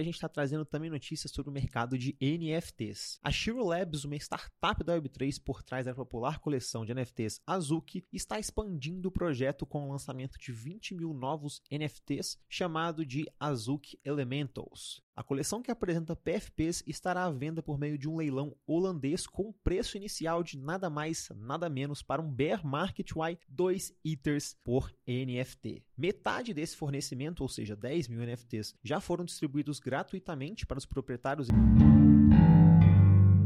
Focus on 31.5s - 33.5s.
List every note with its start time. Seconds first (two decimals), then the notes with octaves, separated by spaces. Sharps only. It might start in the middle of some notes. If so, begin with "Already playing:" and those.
Already playing: B1 A2 G3 D4
31.79 F2 D3 A3 D4
32.30 G1 G2 E3 G3
32.81 G2 D3 F3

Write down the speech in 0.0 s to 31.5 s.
a gente está trazendo também notícias sobre o mercado de NFTs. A Shiro Labs, uma startup da Web3 por trás da popular coleção de NFTs Azuki, está expandindo o projeto com o lançamento de 20 mil novos NFTs, chamado de Azuki Elementals. A coleção que apresenta PFPs estará à venda por meio de um leilão holandês com preço inicial de nada mais, nada menos para um bear market Y 2 Ethers por NFT. Metade desse fornecimento, ou seja, 10 mil NFTs, já foram distribuídos gratuitamente para os proprietários